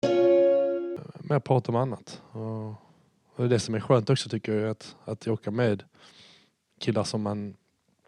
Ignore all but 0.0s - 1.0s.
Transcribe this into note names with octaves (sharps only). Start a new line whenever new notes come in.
C#4 F4 C#5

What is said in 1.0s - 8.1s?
mer prat om annat. Och, och det som är skönt också tycker jag är att, att åka med killar som man